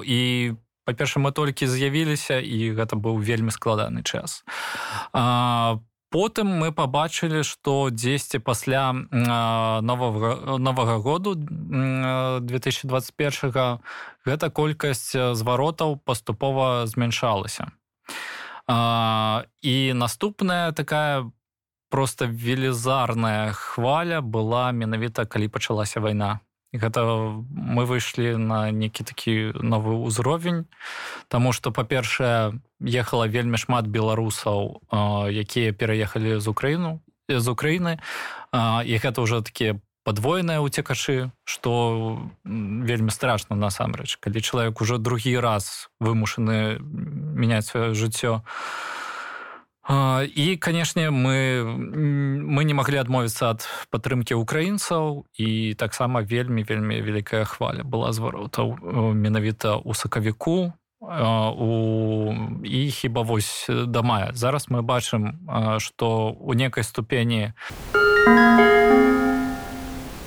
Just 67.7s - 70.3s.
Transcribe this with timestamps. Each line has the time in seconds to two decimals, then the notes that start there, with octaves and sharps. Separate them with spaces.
67.94 G#4 F6
68.16 A#6
68.27 A#3
68.37 G#6
68.58 G#4 F5
68.90 C4